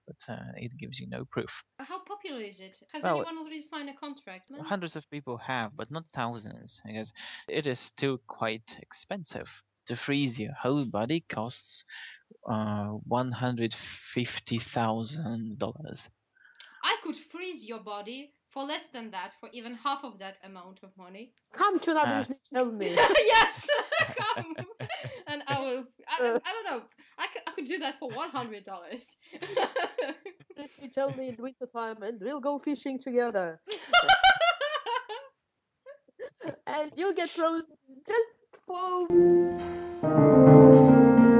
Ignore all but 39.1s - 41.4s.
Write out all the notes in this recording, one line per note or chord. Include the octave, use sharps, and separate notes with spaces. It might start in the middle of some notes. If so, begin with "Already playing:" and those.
Already playing: F3 F4
D#3 D#4
D3 D4
C4
D3 D4
C4
A#3
A#3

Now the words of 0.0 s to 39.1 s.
but uh, it gives you no proof. How popular is it? Has Well, anyone already signed a contract? Man? Hundreds of people have, but not thousands, because it is still quite expensive. To freeze your whole body costs uh, one hundred fifty thousand dollars. I could freeze your body for less than that, for even half of that amount of money. Come to Ah. Naberezhnye Chelny. yes, come, and I will. I, I don't know. I could, I could do that for one hundred dollars. You tell me in winter time and we'll go fishing together. and you'll get frozen just for